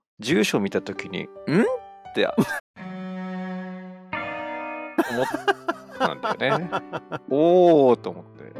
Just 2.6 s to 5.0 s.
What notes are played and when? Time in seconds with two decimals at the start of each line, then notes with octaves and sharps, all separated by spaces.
2.76 F#3
4.13 B3 D#4 D5 F5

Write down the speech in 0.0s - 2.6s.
住所見たときに、ん？って思